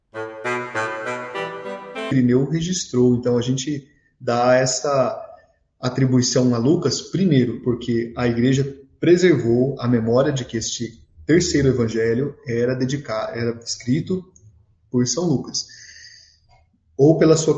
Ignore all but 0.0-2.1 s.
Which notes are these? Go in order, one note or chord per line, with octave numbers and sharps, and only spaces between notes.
A2
B2
A2
B2
E3 G3
G3 B3
A3 C4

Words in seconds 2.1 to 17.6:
Irineu registrou. Então, a gente dá essa atribuição a Lucas, primeiro, porque a igreja preservou a memória de que este terceiro evangelho era dedicado, era escrito por São Lucas ou pela sua